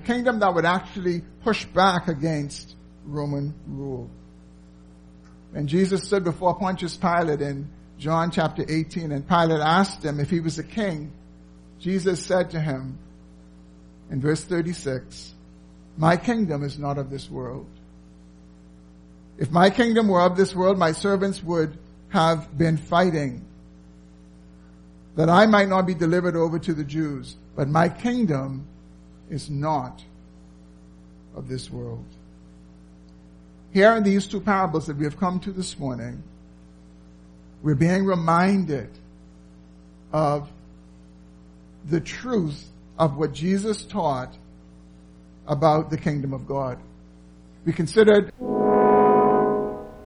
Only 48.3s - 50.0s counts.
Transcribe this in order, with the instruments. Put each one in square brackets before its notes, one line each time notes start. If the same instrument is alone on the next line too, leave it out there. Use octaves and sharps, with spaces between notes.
[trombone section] G#1 D2 G#3 B3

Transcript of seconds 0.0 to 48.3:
kingdom that would actually push back against Roman rule. When Jesus stood before Pontius Pilate in John chapter 18 and Pilate asked him if he was a king, Jesus said to him in verse 36, my kingdom is not of this world. If my kingdom were of this world, my servants would have been fighting that I might not be delivered over to the Jews. But my kingdom is not of this world. Here in these two parables that we have come to this morning, we're being reminded of the truth of what Jesus taught about the kingdom of God. We considered